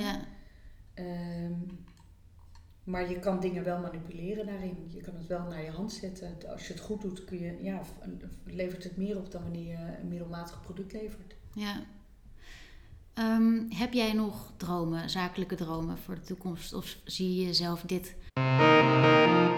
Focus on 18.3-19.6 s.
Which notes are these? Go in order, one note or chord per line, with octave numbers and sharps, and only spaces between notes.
C3
D#3 A#3 D#4 A#4
C3
D#3 A#3 D#4 A#4
F3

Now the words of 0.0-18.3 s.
ja, Ehm, Maar je kan dingen wel manipuleren daarin. Je kan het wel naar je hand zetten. Als je het goed doet, kun je, ja, levert het meer op dan wanneer je een middelmatig product levert. Ja. Ehm, heb jij nog dromen, zakelijke dromen voor de toekomst? Of zie je jezelf dit